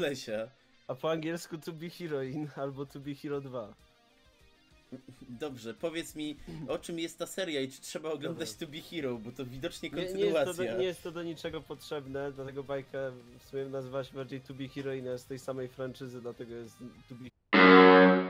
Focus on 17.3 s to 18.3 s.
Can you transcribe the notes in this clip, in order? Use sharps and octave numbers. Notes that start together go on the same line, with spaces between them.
F#2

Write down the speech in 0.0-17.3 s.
Lesia. A po angielsku To Be Heroine albo To Be Hero 2. Dobrze, powiedz mi, o czym jest ta seria i czy trzeba oglądać To Be Hero, bo to widocznie kontynuacja. Nie, nie, jest, to do, nie jest to do niczego potrzebne, dlatego bajkę w sumie nazywa się bardziej To Be Heroine z tej samej franczyzy, dlatego jest To Be